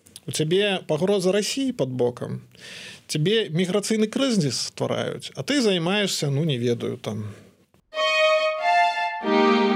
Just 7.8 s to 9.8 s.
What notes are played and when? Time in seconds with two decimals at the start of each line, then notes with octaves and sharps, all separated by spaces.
7.97 D#5 C#6
8.62 F5 A5
9.24 G#3 A#3 D#4 G4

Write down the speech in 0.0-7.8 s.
у цябе пагроза Росіі под бокам тебе міграцыйны крызіс ствараюць а ты займаешься ну не ведаю там